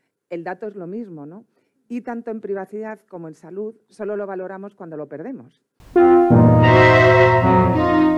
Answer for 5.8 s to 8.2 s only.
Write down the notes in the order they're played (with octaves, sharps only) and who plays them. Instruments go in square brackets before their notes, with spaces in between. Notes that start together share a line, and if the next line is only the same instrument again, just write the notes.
[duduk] C4 [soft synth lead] F4
[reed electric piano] E2 G2 A#2 [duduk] D#4
[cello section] F#4 C5 E5 [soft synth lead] A#5
[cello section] F2 [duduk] F#3
[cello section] D#4 [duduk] F4